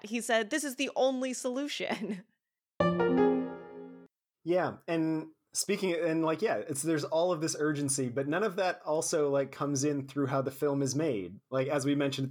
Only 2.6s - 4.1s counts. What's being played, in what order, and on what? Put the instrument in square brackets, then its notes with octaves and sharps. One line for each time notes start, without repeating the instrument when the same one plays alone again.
[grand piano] F3 [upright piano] D5
[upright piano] A#4
[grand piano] C4
[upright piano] G#4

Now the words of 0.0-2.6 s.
He said, this is the only solution.